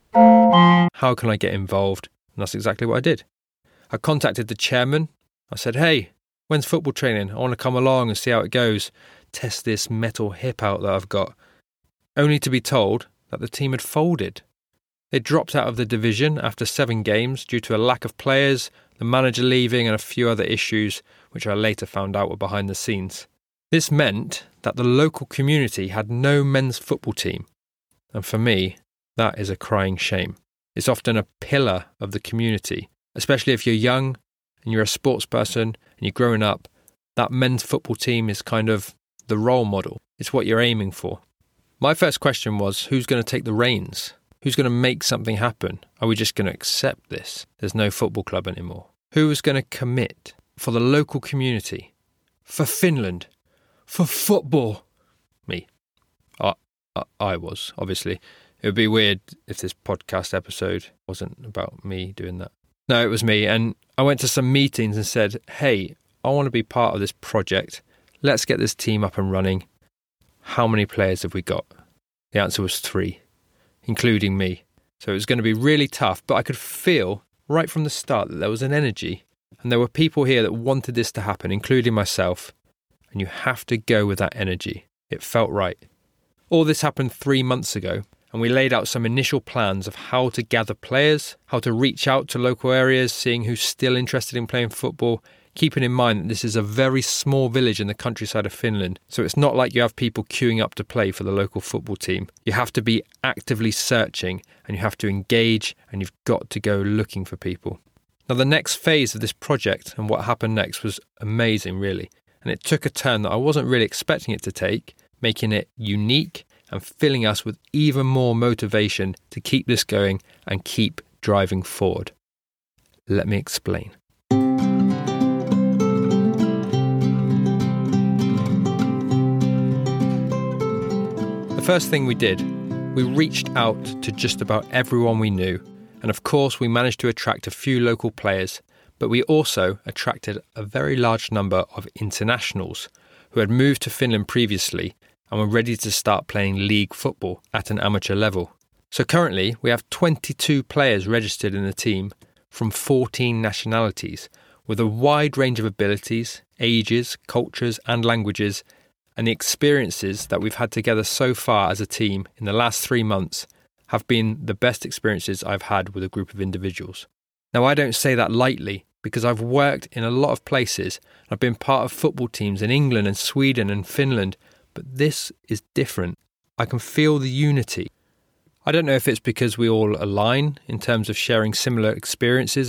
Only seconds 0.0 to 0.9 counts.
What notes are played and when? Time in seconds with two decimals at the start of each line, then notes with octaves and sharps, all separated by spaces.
0.15 A3 C5 F5 A#5
0.52 F3 G#5 C6 G7